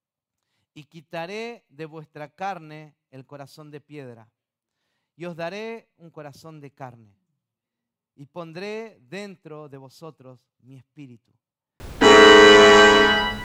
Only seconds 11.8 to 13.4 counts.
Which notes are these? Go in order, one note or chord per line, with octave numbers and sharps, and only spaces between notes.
G#2 A3 C#4 A4 B5 A#6